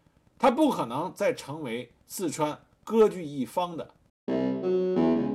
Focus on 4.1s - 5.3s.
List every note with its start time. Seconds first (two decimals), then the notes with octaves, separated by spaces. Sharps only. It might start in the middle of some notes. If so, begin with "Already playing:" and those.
4.27 C2
4.63 F#3
4.96 E2
5.15 C#2